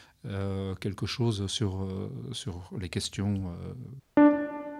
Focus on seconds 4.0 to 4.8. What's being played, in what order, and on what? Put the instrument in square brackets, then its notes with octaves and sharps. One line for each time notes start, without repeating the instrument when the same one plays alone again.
[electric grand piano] D4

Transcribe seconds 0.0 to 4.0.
euh, quelque chose sur, euh, sur les questions